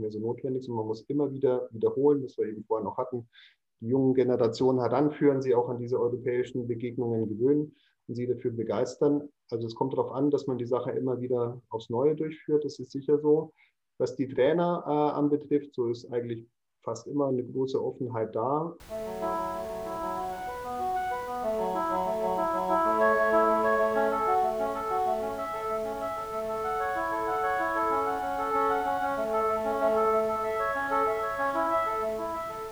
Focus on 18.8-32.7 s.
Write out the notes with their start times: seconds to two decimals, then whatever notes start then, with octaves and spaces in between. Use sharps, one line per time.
18.90 A3
19.05 F#3
19.21 E4
19.37 F#3
19.53 A3
19.69 F#3
19.84 E4
20.00 F#3
20.16 F#4
20.31 F#5
20.47 B4
20.64 B3
20.79 F#4
20.95 F#5
21.11 B4
21.26 B3
21.42 A3
21.58 F#3
21.74 E4
21.90 F#3
22.05 A3
22.21 F#3
22.37 E4
22.53 F#3
22.69 E4
22.84 A3
23.00 C#5
23.16 A3
23.32 E4
23.48 A3
23.64 C#5
23.79 A3
23.96 C#4
24.11 A4
24.27 F#4
24.43 A3
24.59 C#4
24.75 A4
24.90 F#4
25.06 A3
25.22 C#4
25.38 E5
25.53 A4
25.69 A3
25.85 C#4
26.01 E5
26.16 A4
26.32 A3
26.48 A4
26.64 F#5
26.79 C#5
26.95 E4
27.11 A4
27.27 F#5
27.43 C#5
27.59 E4
27.75 A4
27.90 C#4
28.06 F#5
28.22 C#4
28.38 A4
28.54 C#4
28.70 F#5
28.85 C#4
29.01 C#4
29.17 A3
29.33 A4
29.48 A3
29.65 C#4
29.80 A3
29.96 A4
30.12 A3
30.28 A4
30.44 E5
30.59 C#5
30.75 C#4
30.91 A4
31.07 E5
31.23 C#5
31.38 C#4
31.54 E4
31.70 E5
31.86 A4
32.01 A3
32.18 E4
32.33 E5
32.49 A4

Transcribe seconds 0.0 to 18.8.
mehr so notwendig, sondern man muss immer wieder wiederholen, was wir eben vorher noch hatten, die jungen Generationen heranführen, sie auch an diese europäischen Begegnungen gewöhnen und sie dafür begeistern. Also es kommt darauf an, dass man die Sache immer wieder aufs Neue durchführt, das ist sicher so. Was die Trainer äh, anbetrifft, so ist eigentlich fast immer eine große Offenheit da